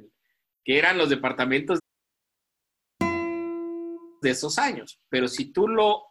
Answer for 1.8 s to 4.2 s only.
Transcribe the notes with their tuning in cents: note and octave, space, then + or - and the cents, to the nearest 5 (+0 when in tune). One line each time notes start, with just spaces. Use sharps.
E4 +45